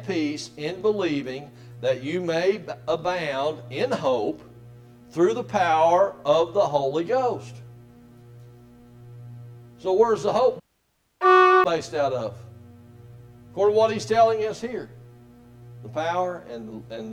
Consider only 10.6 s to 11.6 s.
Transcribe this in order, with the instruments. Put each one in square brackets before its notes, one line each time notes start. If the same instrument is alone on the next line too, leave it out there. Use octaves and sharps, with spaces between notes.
[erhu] F#4 [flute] D6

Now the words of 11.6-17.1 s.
based out of? According to what he's telling us here the power and, and